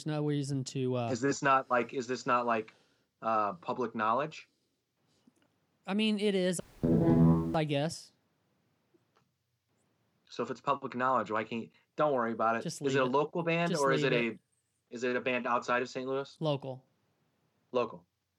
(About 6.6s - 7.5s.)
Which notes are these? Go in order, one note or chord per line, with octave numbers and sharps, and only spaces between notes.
E2
A2
E3
E2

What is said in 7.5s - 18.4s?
i guess So if it's public knowledge, why can't? You, Don't worry about it. Just is it a local band or is leave it a is it a band outside of St. Louis? local Local.